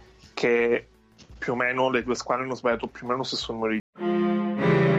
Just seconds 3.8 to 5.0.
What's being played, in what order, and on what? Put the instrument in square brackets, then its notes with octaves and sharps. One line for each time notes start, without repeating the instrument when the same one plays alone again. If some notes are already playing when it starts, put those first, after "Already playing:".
[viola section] F3 [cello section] G#3
[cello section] C#3 E3 C#4 [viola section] G3 G#3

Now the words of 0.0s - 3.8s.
che più o meno le due squadre hanno sbagliato più o meno lo stesso numero di